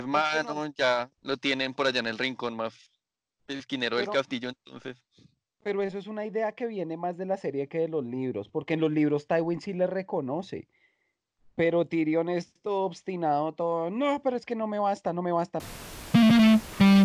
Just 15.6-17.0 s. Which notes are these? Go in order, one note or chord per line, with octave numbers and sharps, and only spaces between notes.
A#3
A3
A#3
A3
G3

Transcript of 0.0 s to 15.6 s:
es mano, no. ya lo tienen por allá en el rincón más esquinero del Pero- castillo, entonces. Pero eso es una idea que viene más de la serie que de los libros, porque en los libros Tywin sí le reconoce. Pero Tyrion es todo obstinado, todo, no, pero es que no me basta, no me basta,